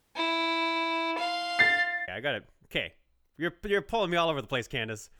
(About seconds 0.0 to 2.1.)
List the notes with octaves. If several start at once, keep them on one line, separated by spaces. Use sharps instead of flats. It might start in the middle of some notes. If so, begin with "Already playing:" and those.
E4
F5 C6
A6 C7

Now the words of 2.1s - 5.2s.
I got it. Okay, you're you're pulling me all over the place, Candace.